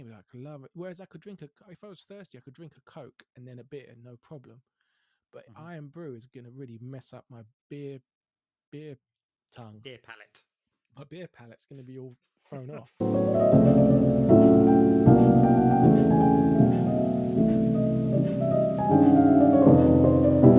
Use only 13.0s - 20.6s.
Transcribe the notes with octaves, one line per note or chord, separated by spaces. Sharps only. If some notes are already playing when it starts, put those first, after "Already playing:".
Already playing: A2 F#3 B3 C5
C#5
D5
E5
D#5
C#2 C3 F3 A3 C4 E5
D5
D5
D5
A2 F#3 A3 C#4 F4 E5
G5
C2 B2 F#3 A#3 F5
G5
F#5
G5
E2 C#3 E3 A3 C4
G#5
G5
E5
B2 F#3 A3 F5
D#5
E5
C2 C3 E3 A3 E5
D#5
D#5
C3 E3 G3 D5
E5
D#5
G#5
G2 D#3 G#3 C#4 G5
F#5
F5
E5
D5
C#5
C5
F2 C3 D#3 B4
C5
D5
B2 G3 B3 E4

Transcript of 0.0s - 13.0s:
I'd be like, love it. Whereas I could drink a, if I was thirsty, I could drink a Coke and then a beer, no problem. but Mhm. Irn-Bru is going to really mess up my beer beer tongue. Beer palate. My beer palate's going to be all thrown off.